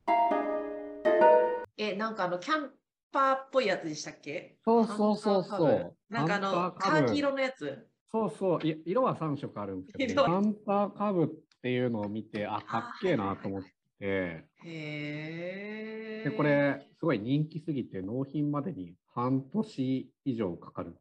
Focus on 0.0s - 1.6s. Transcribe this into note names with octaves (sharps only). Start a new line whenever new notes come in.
E4 F5 A#5 B5
D4 G#4 D#5
E4 F4 A4 D#5
A#4 B4 D5 A#5